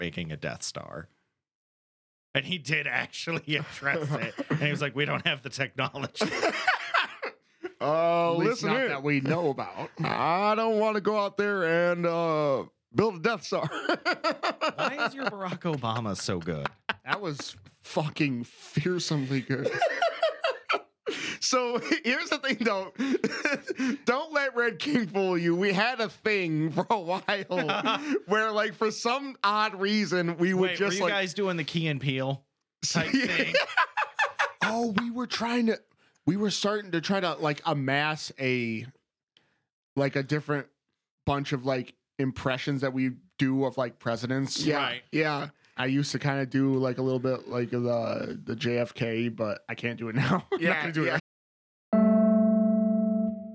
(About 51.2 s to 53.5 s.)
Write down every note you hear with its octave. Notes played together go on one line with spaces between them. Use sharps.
G3 A3 E5